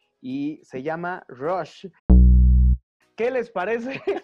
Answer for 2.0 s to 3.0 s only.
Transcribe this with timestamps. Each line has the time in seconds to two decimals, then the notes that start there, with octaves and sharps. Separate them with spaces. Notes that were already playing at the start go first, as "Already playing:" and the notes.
2.10 B1